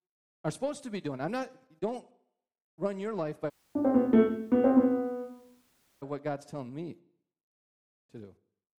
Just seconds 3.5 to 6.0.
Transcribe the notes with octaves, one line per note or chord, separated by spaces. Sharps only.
D4
C4
B3
A3
B3
C4
B3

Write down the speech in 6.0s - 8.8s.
what God's telling me to do.